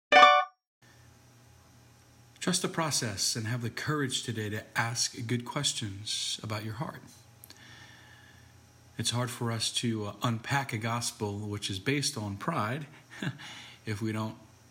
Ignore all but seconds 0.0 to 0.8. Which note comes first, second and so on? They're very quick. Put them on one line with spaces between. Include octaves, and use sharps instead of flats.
D5 F#5 C#6 D6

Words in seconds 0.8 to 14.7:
Trust the process and have the courage today to ask good questions about your heart. It's hard for us to uh, unpack a gospel which is based on pride if we don't